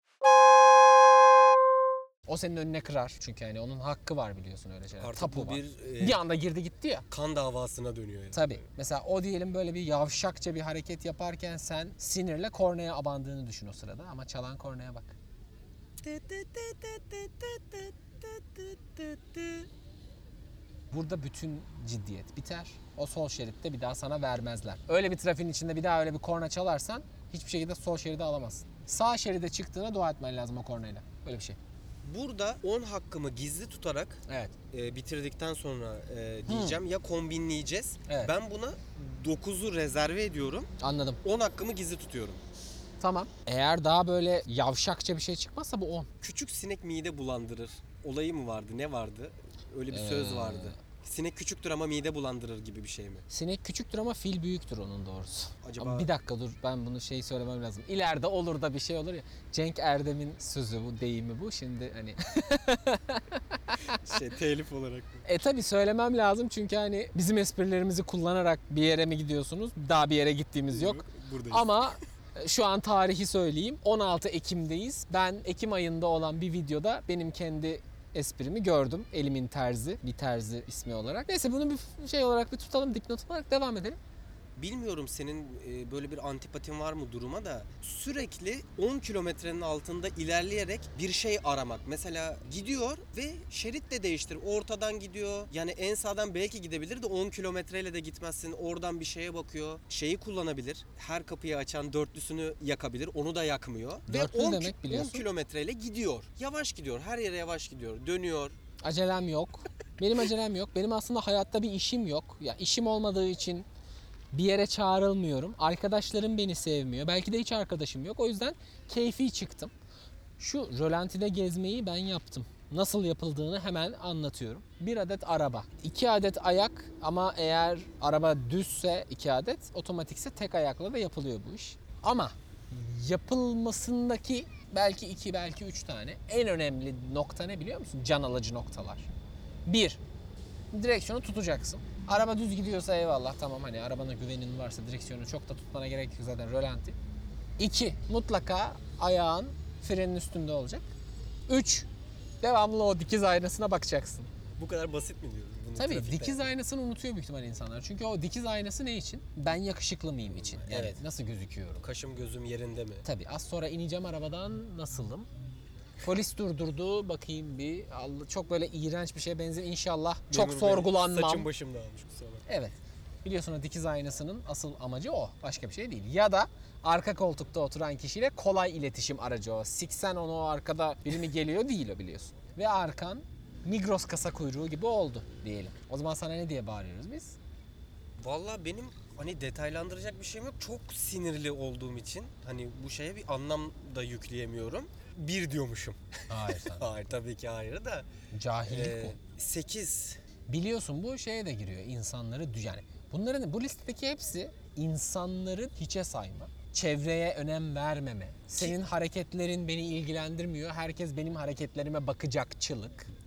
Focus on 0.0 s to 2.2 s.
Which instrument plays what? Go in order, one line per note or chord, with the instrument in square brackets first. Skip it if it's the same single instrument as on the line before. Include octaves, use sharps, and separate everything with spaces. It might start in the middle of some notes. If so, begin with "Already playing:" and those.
[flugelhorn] C5 [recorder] G#5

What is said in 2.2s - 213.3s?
O senin önüne kırar. Çünkü hani onun hakkı var biliyorsun öyle şeyler. Artık Tapu bu var. bir, e, bir anda girdi gitti ya. Kan davasına dönüyor yani. Tabii. Mesela o diyelim böyle bir yavşakça bir hareket yaparken sen sinirle kornaya abandığını düşün o sırada ama çalan kornaya bak. Burada bütün ciddiyet biter. O sol şeritte bir daha sana vermezler. Öyle bir trafiğin içinde bir daha öyle bir korna çalarsan hiçbir şekilde sol şeride alamazsın. Sağ şeride çıktığına dua etmen lazım o kornayla. Öyle bir şey. Burada 10 hakkımı gizli tutarak Evet. e, bitirdikten sonra e, diyeceğim ya kombinleyeceğiz. Evet. Ben buna 9'u rezerve ediyorum. Anladım. 10 hakkımı gizli tutuyorum. Tamam. Eğer daha böyle yavşakça bir şey çıkmazsa bu 10. Küçük sinek mide bulandırır. Olayı mı vardı? Ne vardı? Öyle bir söz vardı. Sinek küçüktür ama mide bulandırır gibi bir şey mi? Sinek küçüktür ama fil büyüktür onun doğrusu. Acaba- Ama bir dakika dur ben bunu şey söylemem lazım. İleride olur da bir şey olur ya. Cenk Erdem'in sözü bu deyimi bu. Şimdi hani Şey telif olarak mı? e tabi söylemem lazım çünkü hani bizim esprilerimizi kullanarak bir yere mi gidiyorsunuz? Daha bir yere gittiğimiz yok. Buradayız. Ama e, şu an tarihi söyleyeyim. 16 Ekim'deyiz. Ben Ekim ayında olan bir videoda benim kendi esprimi gördüm. Elimin terzi, bir terzi ismi olarak. Neyse bunu bir şey olarak bir tutalım, dipnot olarak devam edelim. Bilmiyorum senin e, böyle bir antipatin var mı duruma da sürekli 10 kilometrenin altında ilerleyerek bir şey aramak. Mesela gidiyor ve şerit de değiştir. Ortadan gidiyor. Yani en sağdan belki gidebilir de 10 kilometreyle de gitmezsin. Oradan bir şeye bakıyor. Şeyi kullanabilir. Her kapıyı açan dörtlüsünü yakabilir. Onu da yakmıyor. Dörtlü ve 10, demek biliyorsun. 10 kilometreyle gidiyor. Yavaş gidiyor. Her yere yavaş gidiyor. Dönüyor. Acelem yok. Benim acelem yok. Benim aslında hayatta bir işim yok. Ya işim olmadığı için bir yere çağrılmıyorum. Arkadaşlarım beni sevmiyor. Belki de hiç arkadaşım yok. O yüzden keyfi çıktım. Şu rölantide gezmeyi ben yaptım. Nasıl yapıldığını hemen anlatıyorum. Bir adet araba, iki adet ayak ama eğer araba düzse iki adet, otomatikse tek ayakla da yapılıyor bu iş. Ama yapılmasındaki belki iki belki üç tane en önemli nokta ne biliyor musun? Can alıcı noktalar. Bir, direksiyonu tutacaksın. Araba düz gidiyorsa eyvallah tamam hani arabana güvenin varsa direksiyonu çok da tutmana gerek yok zaten rölanti. İki, mutlaka ayağın frenin üstünde olacak. Üç, devamlı o dikiz aynasına bakacaksın. Bu kadar basit mi diyoruz bunu Tabii trafikte? dikiz aynasını unutuyor büyük ihtimal insanlar. Çünkü o dikiz aynası ne için? Ben yakışıklı mıyım için. Yani Evet. nasıl gözüküyorum? Kaşım gözüm yerinde mi? Tabii az sonra ineceğim arabadan nasılım? Polis durdurdu bakayım bir. Allah, çok böyle iğrenç bir şeye benzer inşallah. Çok Memur bey, sorgulanmam. Saçım başım dağılmış kusura bakma. Evet. Biliyorsun o dikiz aynasının asıl amacı o. Başka bir şey değil. Ya da arka koltukta oturan kişiyle kolay iletişim aracı o. Siksen onu o arkada biri mi geliyor değil o biliyorsun. Ve arkan Migros kasa kuyruğu gibi oldu diyelim. O zaman sana ne diye bağırıyoruz biz? Valla benim hani detaylandıracak bir şeyim yok. Çok sinirli olduğum için hani bu şeye bir anlam da yükleyemiyorum. Bir diyormuşum. Hayır sen. Hayır tabii ki hayır da. Cahillik Ee, bu. 8. Biliyorsun bu şeye de giriyor. İnsanları yani bunların bu listedeki hepsi insanları hiçe sayma. Çevreye önem vermeme. Senin hareketlerin beni ilgilendirmiyor. Herkes benim hareketlerime bakacakçılık.